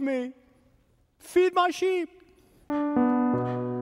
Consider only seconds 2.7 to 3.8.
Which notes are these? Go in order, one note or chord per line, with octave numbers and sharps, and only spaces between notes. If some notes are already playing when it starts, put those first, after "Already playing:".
Already playing: D4
B3
B2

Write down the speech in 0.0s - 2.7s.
me? Feed my sheep.